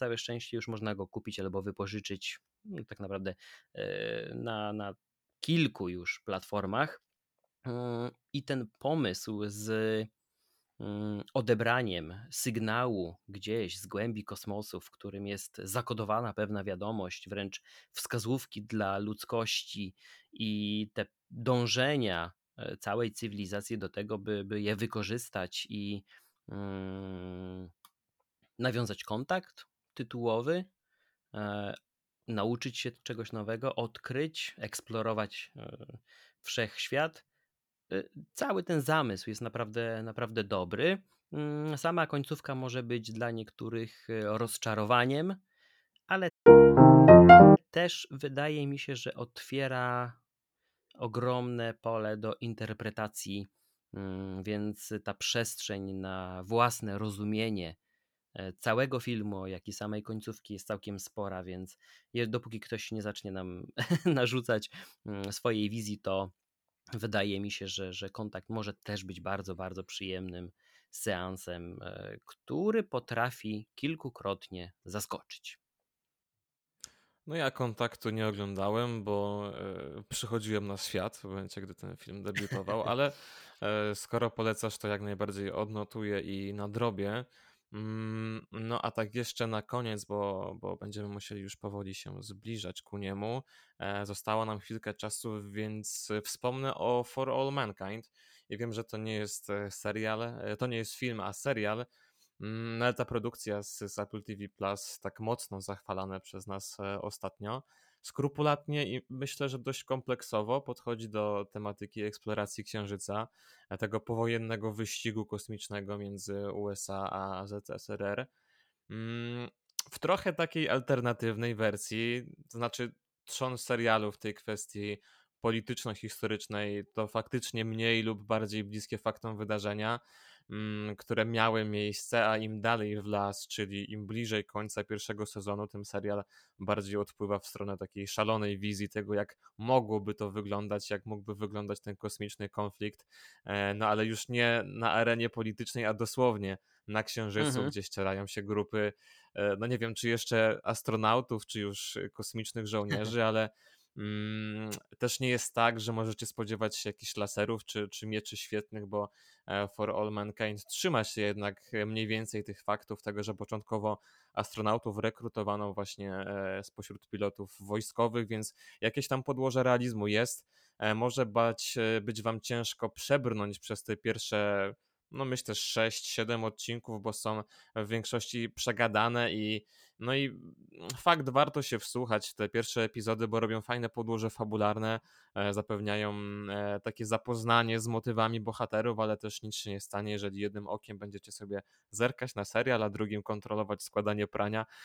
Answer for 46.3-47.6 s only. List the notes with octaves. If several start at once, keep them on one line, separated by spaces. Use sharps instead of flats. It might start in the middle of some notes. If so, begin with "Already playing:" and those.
C#2 A#4
C3 D#3
F2 D#5
F5
D#3 G3